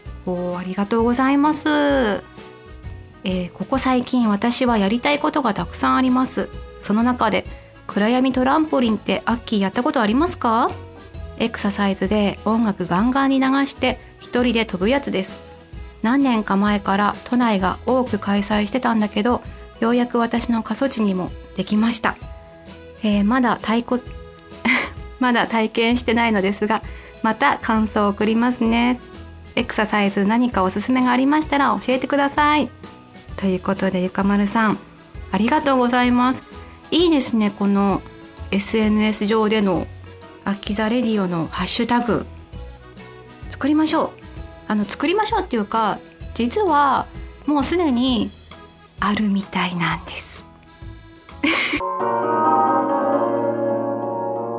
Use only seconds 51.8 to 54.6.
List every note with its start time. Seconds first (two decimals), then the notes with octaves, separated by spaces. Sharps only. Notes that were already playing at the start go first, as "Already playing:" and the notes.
Already playing: F#3 A4 C5
51.99 A#2 F#4 A#4
52.22 D#4 F#4
52.33 A3
52.44 C4 D#4
52.67 F#3 C4
52.89 C#4
53.01 A#2
53.12 C#4 F4
53.35 A#2
53.69 A3
54.02 F#3
54.36 A#2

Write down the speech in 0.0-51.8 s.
おありがとうございます。えー、ここ最近私はやりたいことがたくさんあります。その中で暗闇トランポリンってアッキーやったことありますか？エクササイズで音楽ガンガンに流して一人で飛ぶやつです。何年か前から都内が多く開催してたんだけどようやく私の過疎地にもできました、えー、まだ太鼓まだ体験してないのですがまた感想を送りますね。エクササイズ何かおすすめがありましたら教えてください。ということでゆかまるさんありがとうございます。いいですねこの SNS 上での アキザレディオのハッシュタグ。作りましょう。あの作りましょうっていうか実はもうすでにあるみたいなんです。